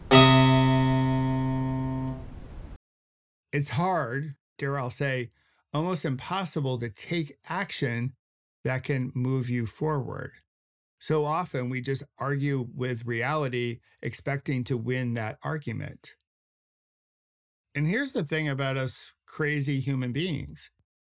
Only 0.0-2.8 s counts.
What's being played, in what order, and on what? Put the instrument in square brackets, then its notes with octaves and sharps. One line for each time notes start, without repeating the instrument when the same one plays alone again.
[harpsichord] C3 E5 D#6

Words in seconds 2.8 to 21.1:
it's hard, dare I say, almost impossible to take action that can move you forward. So often we just argue with reality, expecting to win that argument. And here's the thing about us crazy human beings